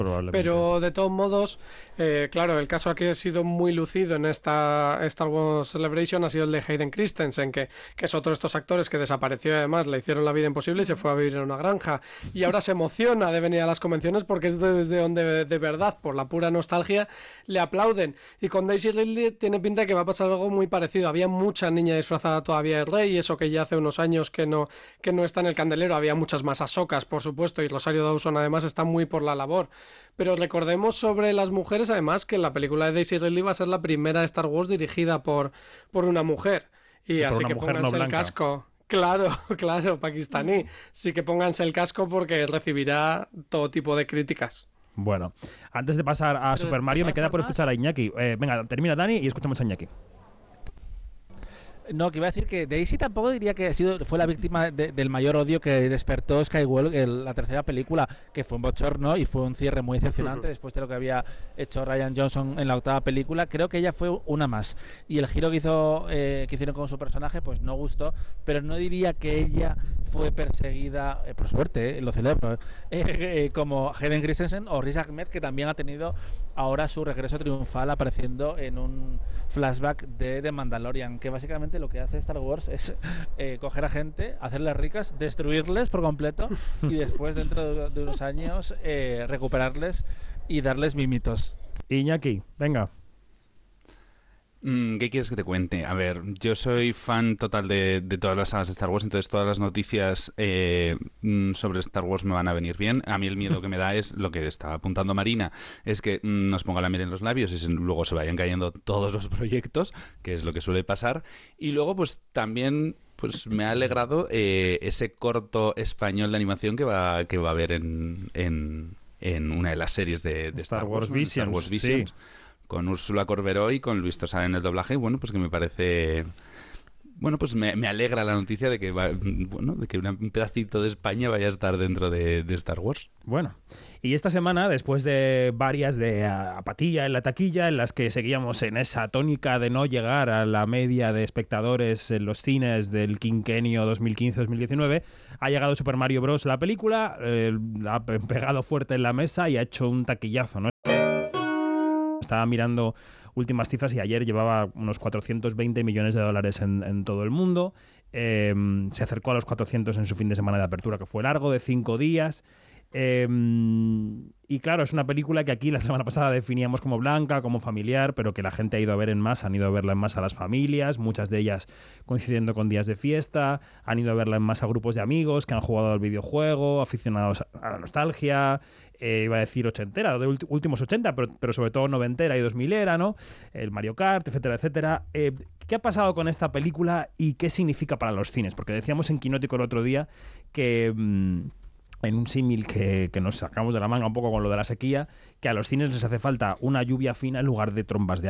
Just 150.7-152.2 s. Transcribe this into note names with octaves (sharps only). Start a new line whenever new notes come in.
D#2 D4 D5 D#5
D#4 F#4